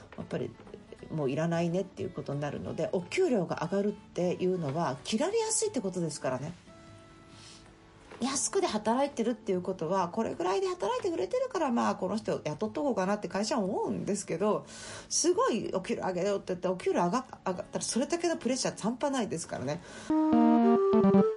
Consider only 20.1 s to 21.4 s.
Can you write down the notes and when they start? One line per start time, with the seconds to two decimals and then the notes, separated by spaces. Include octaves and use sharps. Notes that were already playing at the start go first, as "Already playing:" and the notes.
Already playing: D#4
20.33 A#3
20.63 G4
20.93 A3
21.04 G3
21.14 G3
21.18 A4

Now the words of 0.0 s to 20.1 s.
やっぱりもういらないねっていうことになるのでお給料が上がるっていうのは切られやすいってことですからね。安くで働いてるっていうことはこれぐらいで働いてくれてるからまあこの人雇っとこうかなって会社は思うんですけどすごいお給料上げようって言ってお給料上が上がったらそれだけのプレッシャー半端ないですからね。